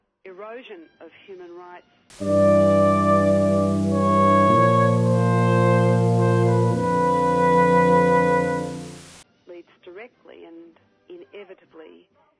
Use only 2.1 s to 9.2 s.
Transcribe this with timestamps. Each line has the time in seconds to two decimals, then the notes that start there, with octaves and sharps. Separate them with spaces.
2.22 G2 E3 D5
3.91 C#5
4.48 A#2 F3
5.05 C5
6.17 C5
6.46 B4
6.74 F2 D3 F3 B4